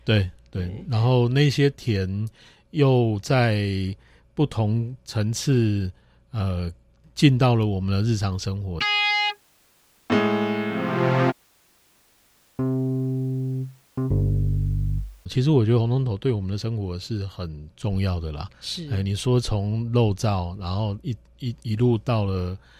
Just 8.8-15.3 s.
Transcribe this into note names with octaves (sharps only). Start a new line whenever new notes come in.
G#4
A2 G#3
C3 F3
C3
C3
G1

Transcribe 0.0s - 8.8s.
对对，然后那些甜又在。不同层次，呃，进到了我们的日常生活。